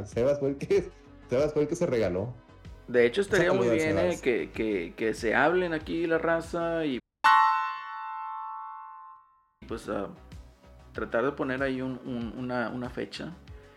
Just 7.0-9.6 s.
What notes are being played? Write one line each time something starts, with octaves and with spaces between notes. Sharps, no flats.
A5 C6 C#6 E6 F#6 A#6